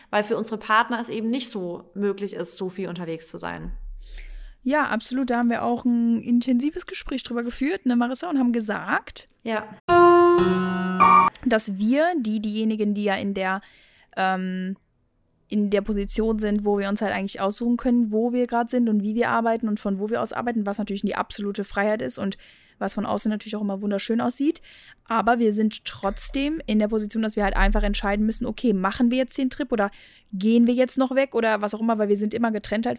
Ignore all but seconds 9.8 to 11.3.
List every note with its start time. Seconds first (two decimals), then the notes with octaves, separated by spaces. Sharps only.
9.89 F4
10.38 F#3
11.00 A#5 C#6 D6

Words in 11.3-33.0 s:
dass wir, die, diejenigen, die ja in der, ähm, in der Position sind, wo wir uns halt eigentlich aussuchen können, wo wir gerade sind und wie wir arbeiten und von wo wir aus arbeiten, was natürlich die absolute Freiheit ist und was von außen natürlich auch immer wunderschön aussieht. Aber wir sind trotzdem in der Position, dass wir halt einfach entscheiden müssen, okay, machen wir jetzt den Trip oder gehen wir jetzt noch weg oder was auch immer, weil wir sind immer getrennt halt